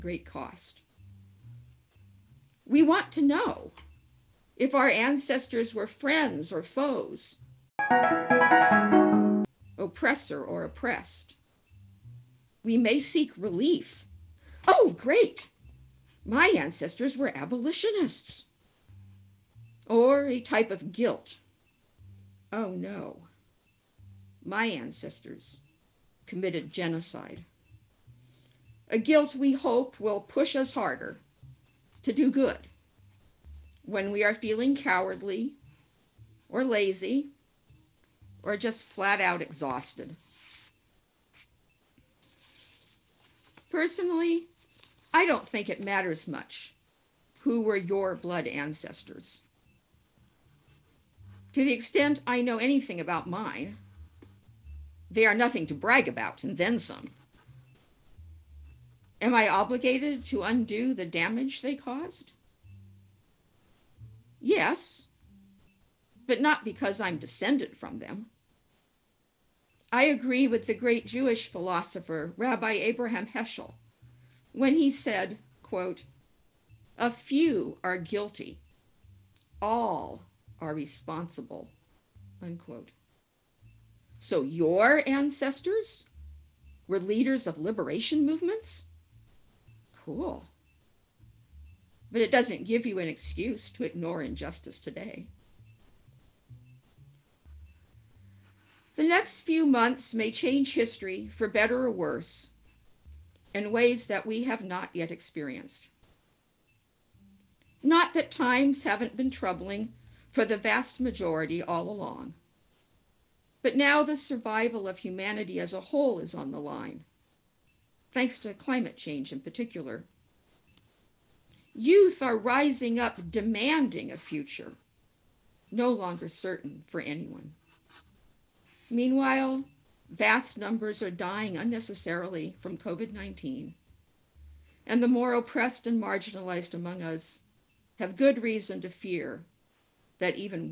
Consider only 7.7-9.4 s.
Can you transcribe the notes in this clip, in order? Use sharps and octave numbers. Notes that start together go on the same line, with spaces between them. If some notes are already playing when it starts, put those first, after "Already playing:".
G#5
B3 F#5 A#5
E5 G#5
E4
B3 E5 G#5
G#5 B5
E4 F#5 A#5
E5 G#5
G#3 E5 G#5
D#4 F#4
G#3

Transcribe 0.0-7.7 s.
great cost. We want to know if our ancestors were friends or foes,